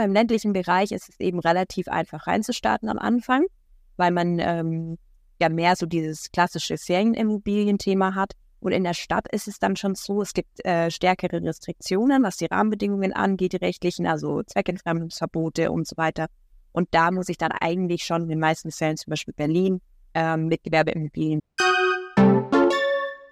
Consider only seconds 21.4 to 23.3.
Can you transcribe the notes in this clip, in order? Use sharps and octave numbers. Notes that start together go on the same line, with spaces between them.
F#4 D#6 F#6 G6 D#7
C3 G3 A3 A4
C#4 F4 A4
C#5 A6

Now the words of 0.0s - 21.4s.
mal, im ländlichen Bereich ist es eben relativ einfach reinzustarten am Anfang, weil man ähm, ja mehr so dieses klassische Ferienimmobilienthema hat. Und in der Stadt ist es dann schon so, es gibt äh, stärkere Restriktionen, was die Rahmenbedingungen angeht, die rechtlichen, also Zweckentfremdungsverbote und so weiter. Und da muss ich dann eigentlich schon in den meisten Fällen, zum Beispiel Berlin, ähm, mit Gewerbeimmobilien